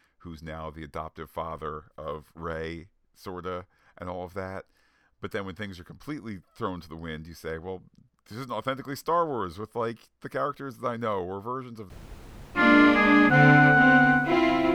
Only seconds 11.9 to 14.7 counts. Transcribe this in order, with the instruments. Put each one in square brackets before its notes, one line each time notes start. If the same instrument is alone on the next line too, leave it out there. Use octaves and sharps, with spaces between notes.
[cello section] G#3 A#3 D4 [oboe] F4
[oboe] G#4
[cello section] D3 C4 [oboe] F#5
[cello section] B3 C4
C4 E4 F4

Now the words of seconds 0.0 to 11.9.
who's now the adoptive father of Rey, sorta, and all of that. But then when things are completely thrown to the wind, you say, well, this isn't authentically Star Wars with like the characters that I know or versions of